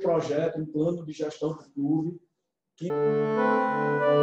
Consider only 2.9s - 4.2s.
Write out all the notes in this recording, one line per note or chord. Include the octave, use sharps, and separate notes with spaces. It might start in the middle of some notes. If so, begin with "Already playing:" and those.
Already playing: D3 A4
A3
C4 B4
D3
D3 D5